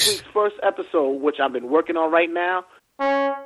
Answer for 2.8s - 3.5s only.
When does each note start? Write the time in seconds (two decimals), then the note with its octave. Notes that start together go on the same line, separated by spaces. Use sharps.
3.00 C#4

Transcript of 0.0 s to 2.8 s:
This week's first episode, which I've been working on right now,